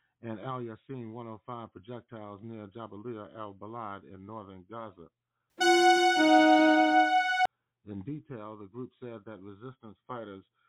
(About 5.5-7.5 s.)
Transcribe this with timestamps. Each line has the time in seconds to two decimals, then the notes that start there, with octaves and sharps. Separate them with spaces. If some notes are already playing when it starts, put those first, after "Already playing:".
5.60 F4 F#5
6.17 D#4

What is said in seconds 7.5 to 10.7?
In detail, the group said that resistance fighters